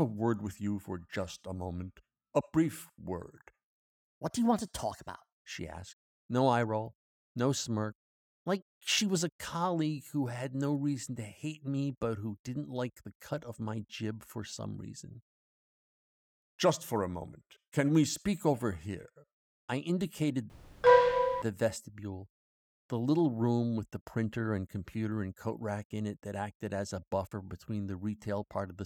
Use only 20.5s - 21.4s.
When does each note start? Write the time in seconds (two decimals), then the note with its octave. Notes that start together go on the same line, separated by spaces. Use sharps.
20.84 B4
20.87 B5
20.89 C5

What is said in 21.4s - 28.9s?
the vestibule, the little room with the printer and computer and coat rack in it that acted as a buffer between the retail part of the